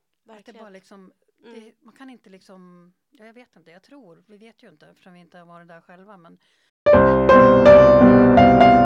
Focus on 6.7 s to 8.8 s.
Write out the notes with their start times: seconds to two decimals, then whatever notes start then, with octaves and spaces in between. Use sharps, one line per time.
6.86 D5
6.93 C2 C5
7.29 B2 G3 C5
7.66 C2 D5
8.01 B2 G3
8.37 C2 F5
8.61 F5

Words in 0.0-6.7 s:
det verkligen. bara liksom, Mm. det, man kan inte liksom, ja, jag vet inte, jag tror, vi vet ju inte eftersom vi inte har varit där själva men,